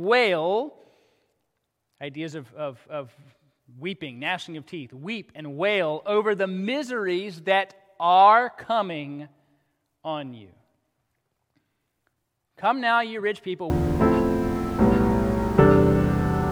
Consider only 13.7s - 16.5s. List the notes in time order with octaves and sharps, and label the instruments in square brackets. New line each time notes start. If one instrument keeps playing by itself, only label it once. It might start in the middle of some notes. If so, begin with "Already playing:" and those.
Already playing: [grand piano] E1 D2 D3 F3
A2 F3 C4 E4 A4
B1 A2 G3 B3
E2 C3 G3 D4 A4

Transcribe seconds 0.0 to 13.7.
wail, ideas of, of, of weeping, gnashing of teeth. Weep and wail over the miseries that are coming on you. Come now, you rich people,